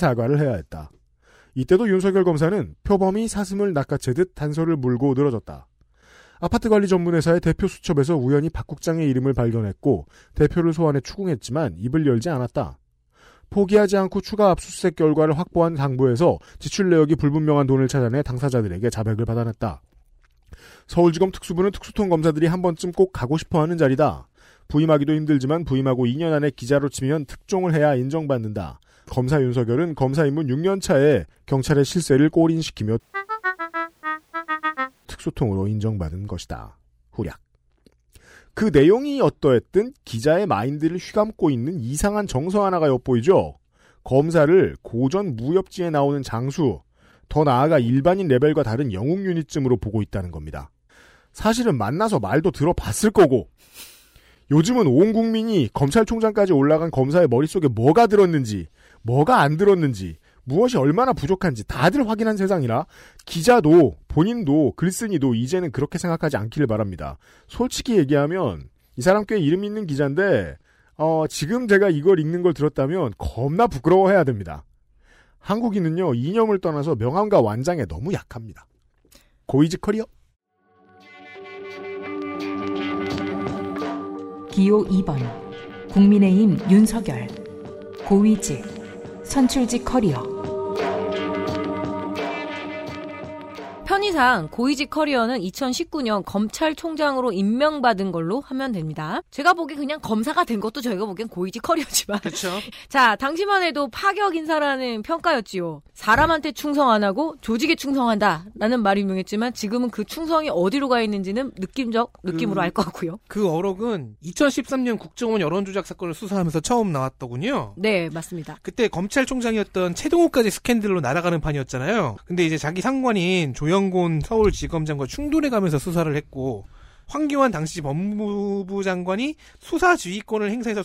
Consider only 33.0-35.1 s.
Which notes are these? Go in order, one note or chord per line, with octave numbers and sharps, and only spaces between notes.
G4
A4
F#4
E4
E4
D#4
E4
D#4
D#4
C4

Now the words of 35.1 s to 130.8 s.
특수통으로 인정받은 것이다. 후략. 그 내용이 어떠했든 기자의 마인드를 휘감고 있는 이상한 정서 하나가 엿보이죠. 검사를 고전 무협지에 나오는 장수, 더 나아가 일반인 레벨과 다른 영웅 유닛쯤으로 보고 있다는 겁니다. 사실은 만나서 말도 들어봤을 거고, 요즘은 온 국민이 검찰총장까지 올라간 검사의 머릿속에 뭐가 들었는지, 뭐가 안 들었는지, 무엇이 얼마나 부족한지 다들 확인한 세상이라 기자도 본인도 글쓴이도 이제는 그렇게 생각하지 않기를 바랍니다. 솔직히 얘기하면 이 사람 꽤 이름 있는 기자인데 어, 지금 제가 이걸 읽는 걸 들었다면 겁나 부끄러워해야 됩니다. 한국인은요 이념을 떠나서 명함과 완장에 너무 약합니다. 고이즈 커리어? 기호 2번. 국민의힘 윤석열. 고위직. 선출직 커리어 편의상 고위직 커리어는 2019년 검찰총장으로 임명받은 걸로 하면 됩니다. 제가 보기엔 그냥 검사가 된 것도 저희가 보기엔 고위직 커리어지만. 그렇죠. 자, 당시만 해도 파격 인사라는 평가였지요. 사람한테 충성 안 하고 조직에 충성한다. 라는 말이 유명했지만 지금은 그 충성이 어디로 가 있는지는 느낌적, 느낌으로 그- 알것 같고요. 그 어록은 2013년 국정원 여론조작 사건을 수사하면서 처음 나왔더군요. 네, 맞습니다. 그때 검찰총장이었던 최동호까지 스캔들로 날아가는 판이었잖아요. 근데 이제 자기 상관인 조영 곤 서울지검장과 충돌해가면서 수사를 했고 황교안 당시 법무부 장관이 수사 지휘권을 행사해서